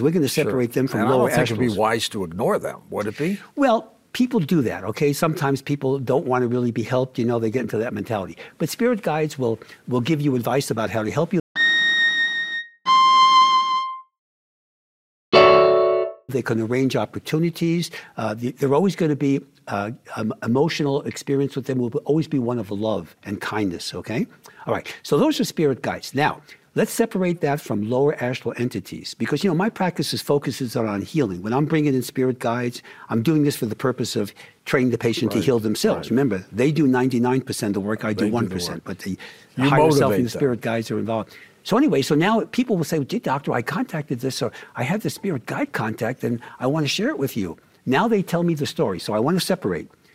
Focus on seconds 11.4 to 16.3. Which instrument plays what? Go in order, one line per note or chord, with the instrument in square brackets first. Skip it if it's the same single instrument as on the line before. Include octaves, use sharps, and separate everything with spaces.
[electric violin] A#6
C6
[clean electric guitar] F#4 A4 B4 C#5 D5 E5